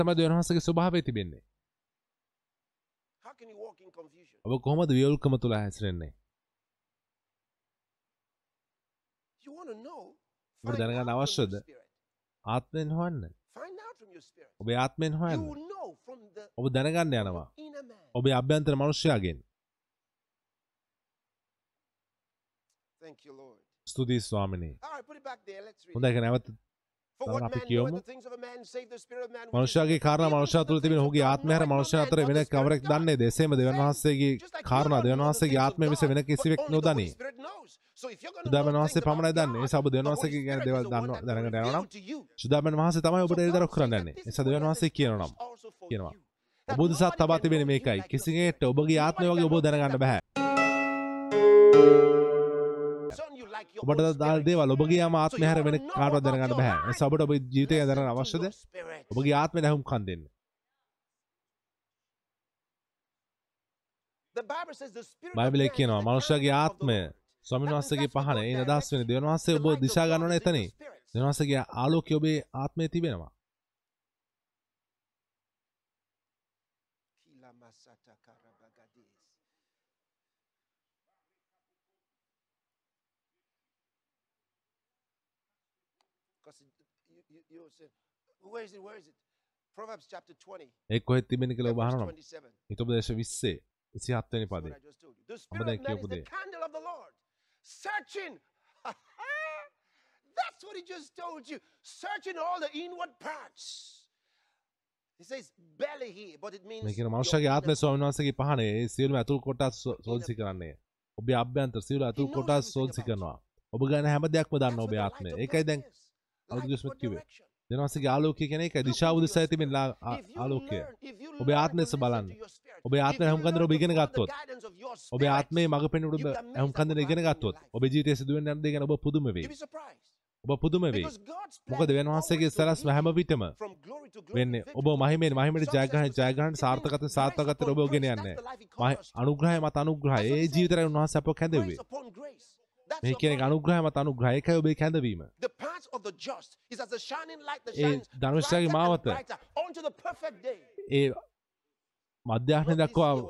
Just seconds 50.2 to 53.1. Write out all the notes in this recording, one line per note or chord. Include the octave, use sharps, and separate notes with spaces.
C#4
E5
G#3
D3